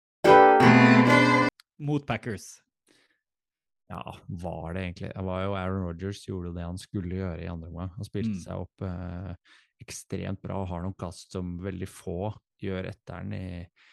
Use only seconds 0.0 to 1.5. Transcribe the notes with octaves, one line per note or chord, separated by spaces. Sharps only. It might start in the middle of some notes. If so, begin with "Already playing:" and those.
A#3 D4 G4 A4 B4
B2 A3 B3 C4 G#4
G#3 C#4 D4 B4 C5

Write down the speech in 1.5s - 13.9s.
mot Packers. Ja, var det egentlig Det var jo Aaron Rodgers gjorde det han skulle gjøre i andre omgang. Han spilte Mm. seg opp ekstremt bra og har noen kast som veldig få gjør etter han i,